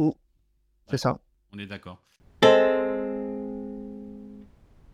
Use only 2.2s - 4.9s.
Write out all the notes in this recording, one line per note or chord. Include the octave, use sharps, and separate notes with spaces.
G#3 C4 A4